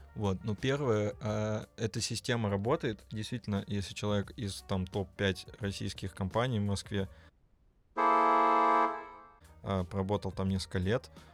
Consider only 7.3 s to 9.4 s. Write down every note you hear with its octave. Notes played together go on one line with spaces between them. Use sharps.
A#3 E4 G#4 A4 C5